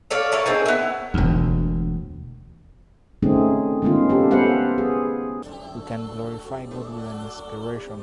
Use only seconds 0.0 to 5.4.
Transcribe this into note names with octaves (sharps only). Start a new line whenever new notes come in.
A4 C#5 D5 F5
E4 A4 A#4 C#5
A#3 C4 D#4 G#4
B3 E4
E1 D2
D#3 A3 C4 C#4 D#4 G#4
D#3 G#3 B3 C#4 F4
C#4 G4 A4
B3 A4 B4 C5 F5 F#5
G#4